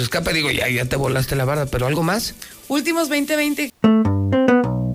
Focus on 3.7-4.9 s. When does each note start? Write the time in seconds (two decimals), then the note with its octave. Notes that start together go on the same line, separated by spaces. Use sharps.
3.84 A3
4.05 G2
4.33 C4
4.48 B3
4.64 B1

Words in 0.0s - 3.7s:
escape? Digo, ya, ya te volaste la barda, pero ¿algo más? Últimos 2020